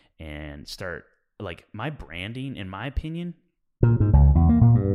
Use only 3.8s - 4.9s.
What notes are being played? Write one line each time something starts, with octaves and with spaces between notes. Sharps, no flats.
A#2
G#2
C#2
E2
A#3
A#2
G2